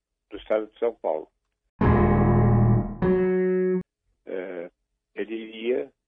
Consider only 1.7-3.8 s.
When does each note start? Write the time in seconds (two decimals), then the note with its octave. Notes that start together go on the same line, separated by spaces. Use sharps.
1.81 D#1 D#2 A#2 G#3
3.02 F#3